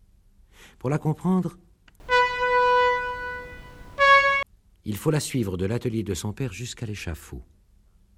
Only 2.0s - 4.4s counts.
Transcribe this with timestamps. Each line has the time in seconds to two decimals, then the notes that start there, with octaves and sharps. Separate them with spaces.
2.10 B4
2.42 B4
4.00 C#5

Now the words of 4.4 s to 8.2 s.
il faut la suivre de l'atelier de son père jusqu'à l'échafaud.